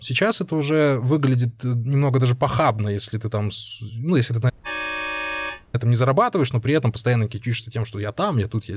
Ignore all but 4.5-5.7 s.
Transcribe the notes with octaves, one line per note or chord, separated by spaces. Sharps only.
D#4 F#4 C#5 D5 G#5 D6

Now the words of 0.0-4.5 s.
Сейчас это уже выглядит э, немного даже похабно, если ты там, ну, если ты на